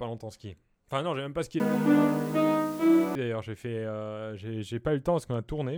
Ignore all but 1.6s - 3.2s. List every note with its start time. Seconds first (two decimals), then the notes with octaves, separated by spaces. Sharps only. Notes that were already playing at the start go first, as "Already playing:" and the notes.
Already playing: D#3 G#3 B3
1.87 D4
2.34 D#4
2.81 F#3 B3 D4 E4